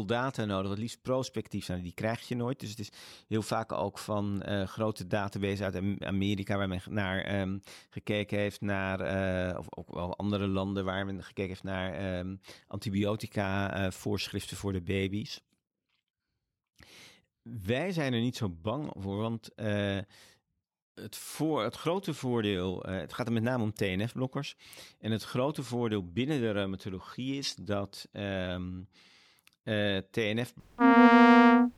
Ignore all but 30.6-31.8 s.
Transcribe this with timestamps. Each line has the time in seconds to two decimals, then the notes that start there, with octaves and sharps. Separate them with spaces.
30.80 A#3 C4
30.95 B3
31.10 B3